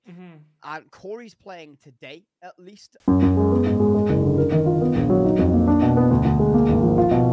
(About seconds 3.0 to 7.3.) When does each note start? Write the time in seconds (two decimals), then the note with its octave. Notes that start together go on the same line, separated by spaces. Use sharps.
3.08 F#2
3.22 F#2
3.37 G#3
3.52 B3
3.66 G#2
3.80 G#3
3.94 G#3
4.09 F#1
4.23 D3
4.38 A#4
4.52 D#3
4.66 F4
4.81 B3
4.95 A#1
5.10 F#3
5.25 D#4
5.39 F2
5.53 A#3
5.68 D4
5.82 B2
5.97 B3
6.11 D2
6.25 D2
6.40 G#3
6.54 A#3
6.68 G#1
6.82 F3
6.98 F4
7.11 B2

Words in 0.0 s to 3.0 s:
Mm-hmm. And Corey's playing today, at least.